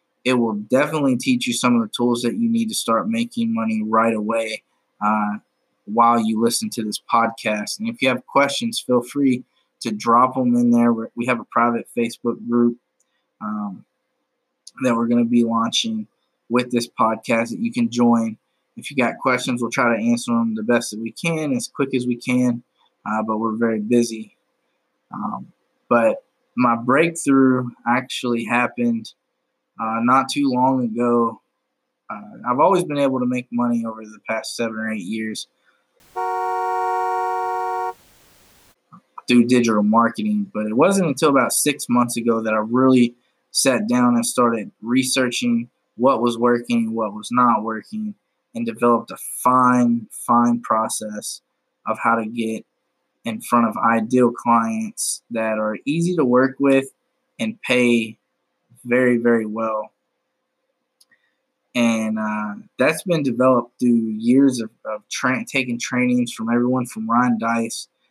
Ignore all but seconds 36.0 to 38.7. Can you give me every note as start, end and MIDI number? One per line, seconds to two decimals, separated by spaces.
36.16 37.89 66
36.16 37.89 70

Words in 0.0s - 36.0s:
It will definitely teach you some of the tools that you need to start making money right away uh, while you listen to this podcast. And if you have questions, feel free to drop them in there. We have a private Facebook group um, that we're going to be launching with this podcast that you can join. If you got questions, we'll try to answer them the best that we can, as quick as we can. Uh, but we're very busy. Um, but my breakthrough actually happened uh, not too long ago. Uh, I've always been able to make money over the past seven or eight years